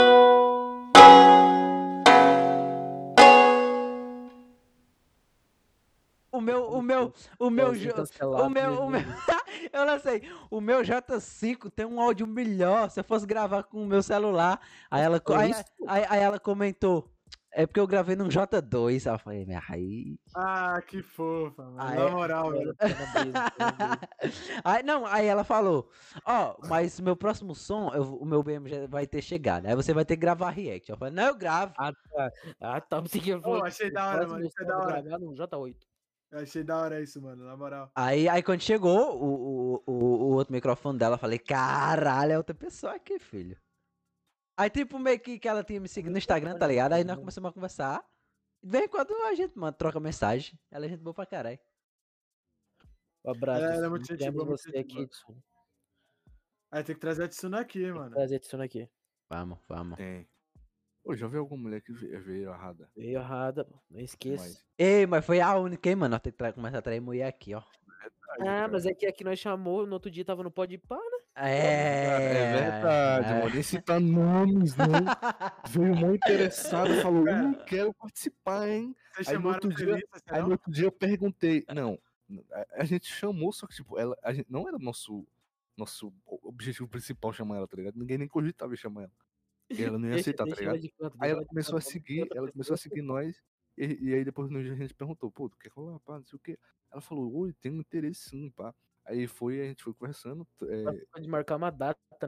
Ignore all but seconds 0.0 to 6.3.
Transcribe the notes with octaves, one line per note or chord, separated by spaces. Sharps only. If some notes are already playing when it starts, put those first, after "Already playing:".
Already playing: B3 F#4 B4
F#3 C#4 G#4 B4
C#3 F#3 B3
B3 G#4 C#5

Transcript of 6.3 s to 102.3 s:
o meu, o meu, o meu, Leozinho jo- cancelado o meu, o meu, eu lancei, o meu J5 tem um áudio melhor, se eu fosse gravar com o meu celular, aí ela, aí, aí, aí ela comentou, é porque eu gravei num J2, aí eu falei, minha aí... ah, que fofa, mano. Ah, na moral, velho. Brisa. Aí, não, aí ela falou, ó, mas meu próximo som, eu- o meu BM já vai ter chegado, aí você vai ter que gravar react. Eu falei, não, eu gravo. Ah, tá. Ah, tá. Me seguindo. Pô, achei da hora, mano, achei da hora. Gravar no J8. Eu achei da hora isso, mano, na moral. Aí, aí quando chegou o, o, o, o outro microfone dela, eu falei, caralho, é outra pessoa aqui, filho. Aí, tipo, meio que, que ela tinha me seguido no Instagram, tá ligado? Aí nós começamos a conversar. De vez em quando a gente, mano, troca mensagem. Ela é gente boa pra caralho. Um abraço. É, ela é muito gente boa, muito você gente aqui. Aí tem que trazer a Tsuna aqui, mano. Prazer, Tsuna aqui. Vamos, vamos. Tem. Ô, já vi alguma mulher que ve- veio errada. Veio errada, pô. não esqueça. Mas, Ei, mas foi a única, hein, mano? Nós temos que começar a trair mulher aqui, ó. Ah, mas é que aqui nós chamou, no outro dia tava no Pode Pá, né? É, É verdade, é. mano. Nem citar nomes, não. Veio mó interessado, falou, eu não quero participar, hein? Vocês Aí no outro dia- Aí no outro dia eu perguntei. Não, a, a gente chamou, só que, tipo, ela, a gente, não era nosso, nosso objetivo principal chamar ela, tá ligado? Ninguém nem cogitava em chamar ela. E ela não ia aceitar, tá ligado? Aí ela começou a seguir, ela começou a seguir nós. E, e aí depois no dia a gente perguntou, pô, tu quer rolar, pá, não sei o quê. Ela falou, oi, tem um interesse sim, pá. Aí foi, a gente foi conversando. É, Pode marcar uma data,